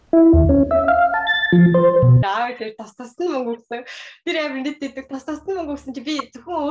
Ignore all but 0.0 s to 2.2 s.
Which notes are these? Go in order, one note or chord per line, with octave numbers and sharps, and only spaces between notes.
E4
D#2
C#4
E5
F5
A5
A6
F3
C5
B2